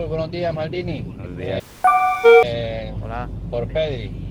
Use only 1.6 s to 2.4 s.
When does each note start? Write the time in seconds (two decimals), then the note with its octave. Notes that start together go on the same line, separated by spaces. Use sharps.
1.84 F#5 D6
2.25 A#4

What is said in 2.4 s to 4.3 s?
Eh, Hola. Por Pedri.